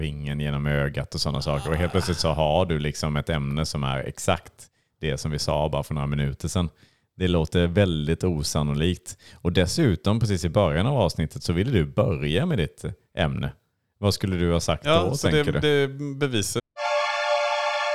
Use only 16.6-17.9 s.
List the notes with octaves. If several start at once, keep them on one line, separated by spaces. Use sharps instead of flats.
D5 F5 G#5 A5 C#6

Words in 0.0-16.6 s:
ringen genom ögat och sådana saker och helt plötsligt så har du liksom ett ämne som är exakt det som vi sa bara för några minuter sedan. Det låter väldigt osannolikt. Och dessutom, precis i början av avsnittet så ville du börja med ditt ämne. Vad skulle du ha sagt Ja, då, så det, du? det bevisar